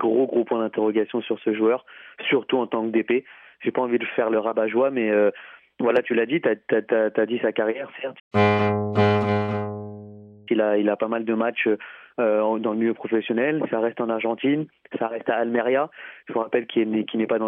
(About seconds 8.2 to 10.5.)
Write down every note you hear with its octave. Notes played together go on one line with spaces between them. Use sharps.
G#2
G#2
G#2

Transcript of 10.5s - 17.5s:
il a il a pas mal de matchs euh, dans le milieu professionnel. Ça reste en Argentine, ça reste à Almeria. Je vous rappelle qu'il n'est pas dans